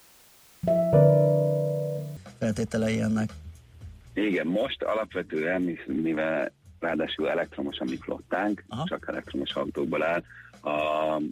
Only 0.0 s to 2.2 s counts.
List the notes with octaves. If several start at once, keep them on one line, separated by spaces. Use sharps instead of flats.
F3 E5
D3 C4 A#4 B4 D5